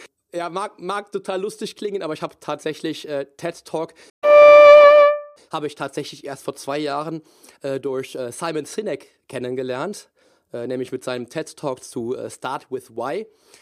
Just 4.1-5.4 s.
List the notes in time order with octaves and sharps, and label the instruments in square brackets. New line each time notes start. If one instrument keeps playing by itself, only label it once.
[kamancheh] D5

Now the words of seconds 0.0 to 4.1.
ja, mag, mag total lustig klingen, aber ich habe tatsächlich äh, TED Talk